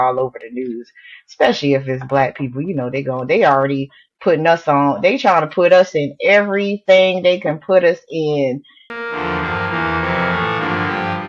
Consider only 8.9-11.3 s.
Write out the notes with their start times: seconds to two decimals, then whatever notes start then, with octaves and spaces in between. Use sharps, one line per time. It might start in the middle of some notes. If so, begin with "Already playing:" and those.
Already playing: A#3
9.10 E2 D3 F3
9.39 G2 F3 A#3
9.69 E2 E3 A#3
9.99 F2 C3 E3
10.28 A2 E3 A3
10.58 G2 D3 F3 A#3
10.87 G2 F3 G4